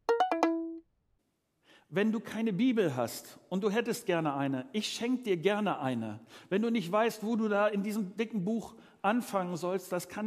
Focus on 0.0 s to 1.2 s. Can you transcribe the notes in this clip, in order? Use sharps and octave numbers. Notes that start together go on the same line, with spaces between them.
A#4
F#5
E4
E4